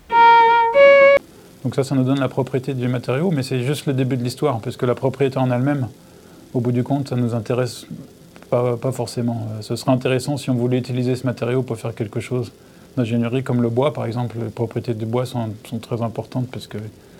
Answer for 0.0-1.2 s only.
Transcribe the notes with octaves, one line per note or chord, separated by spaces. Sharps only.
A#4
C#5